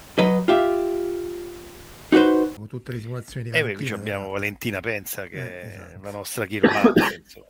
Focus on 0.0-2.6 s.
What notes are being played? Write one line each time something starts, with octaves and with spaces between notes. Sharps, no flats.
F#3 B4 D#5
F4 G4 E5
D#4 F#4 G4 B4 C5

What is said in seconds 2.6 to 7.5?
Con tutte le simulazioni di Valentina. Eh, qui abbiamo eh. Valentina Pensa che eh, esatto. è la nostra chiromante,